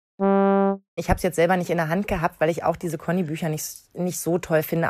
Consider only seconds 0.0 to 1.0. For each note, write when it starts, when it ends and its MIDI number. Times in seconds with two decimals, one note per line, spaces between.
0.21 0.71 55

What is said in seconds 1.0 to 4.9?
Ich habe es jetzt selber nicht in der Hand gehabt, weil ich auch diese Conny-Bücher nicht, nicht so toll finde.